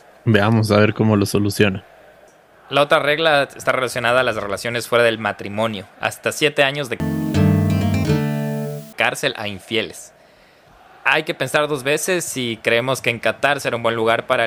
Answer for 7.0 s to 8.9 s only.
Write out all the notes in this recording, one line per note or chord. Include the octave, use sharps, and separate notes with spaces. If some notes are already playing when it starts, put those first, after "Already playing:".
Already playing: F2 D#3 A3 D#4
G2 D#3 A3
C4
A#3
C4
D3 A3 D#4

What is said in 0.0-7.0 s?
Veamos a ver cómo lo soluciona. La otra regla está relacionada a las relaciones fuera del matrimonio, hasta siete años de